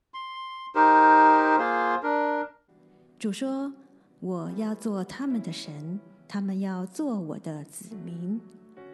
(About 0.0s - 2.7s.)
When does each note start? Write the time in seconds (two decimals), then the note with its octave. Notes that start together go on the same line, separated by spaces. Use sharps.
0.14 C6
0.75 D#4 G4 A#4 C5
1.58 A#3 F4 G#4 C5
2.03 D4 A#4